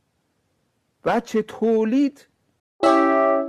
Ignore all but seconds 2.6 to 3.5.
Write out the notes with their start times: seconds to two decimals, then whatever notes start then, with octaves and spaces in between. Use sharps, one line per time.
2.83 C#4 E4 G4 C#5 E5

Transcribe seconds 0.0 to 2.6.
بچه تولید